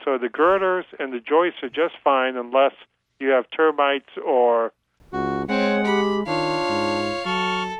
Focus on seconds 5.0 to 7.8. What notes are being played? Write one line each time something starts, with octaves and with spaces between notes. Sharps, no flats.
C#2 F#4
G#3 C4 C#5 F#5
G4 B5
D#3 D4 F4 C#5 F5
G#2
F#3 A4 C#6 F6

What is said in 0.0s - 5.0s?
So the girders and the joists are just fine unless you have termites or